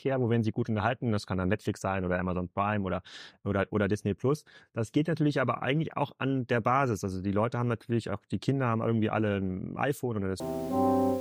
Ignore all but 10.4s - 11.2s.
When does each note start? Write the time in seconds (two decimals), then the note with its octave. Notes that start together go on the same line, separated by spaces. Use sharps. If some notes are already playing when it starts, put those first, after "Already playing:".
Already playing: E2 C3
10.69 G2 F#3 C4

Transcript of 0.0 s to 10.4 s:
her, wo werden sie gut unterhalten? Das kann dann Netflix sein oder Amazon Prime oder, oder, oder Disney Plus. Das geht natürlich aber eigentlich auch an der Basis. Also die Leute haben natürlich auch, die Kinder haben irgendwie alle ein iPhone oder das